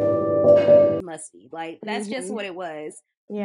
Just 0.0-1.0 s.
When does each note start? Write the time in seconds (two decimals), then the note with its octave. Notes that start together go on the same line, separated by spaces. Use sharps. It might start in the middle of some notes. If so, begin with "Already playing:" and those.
Already playing: D5
0.44 D5
0.68 D5